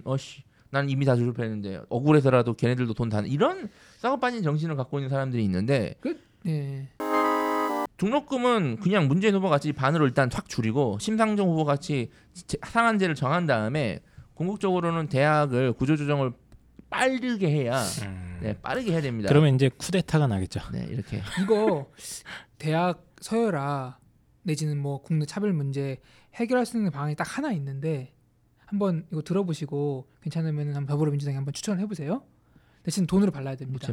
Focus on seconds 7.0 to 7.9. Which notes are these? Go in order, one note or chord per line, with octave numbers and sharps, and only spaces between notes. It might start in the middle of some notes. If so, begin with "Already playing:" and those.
Already playing: C4 D#4 G#4
C6
B5
A#3 D4 G4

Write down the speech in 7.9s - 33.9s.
등록금은 그냥 문재인 후보 같이 반으로 일단 확 줄이고 심상정 후보 같이 제- 상한제를 정한 다음에 궁극적으로는 대학을 구조조정을 빠르게 해야 네 빠르게 해야 됩니다. 그러면 이제 쿠데타가 나겠죠. 네 이렇게 이거 대학 서열화 내지는 뭐 국내 차별 문제 해결할 수 있는 방안이 딱 하나 있는데 한번 이거 들어보시고 괜찮으면 한번 더불어민주당에 한번 추천을 해보세요. 대신 돈으로 발라야 뭐 됩니다. 제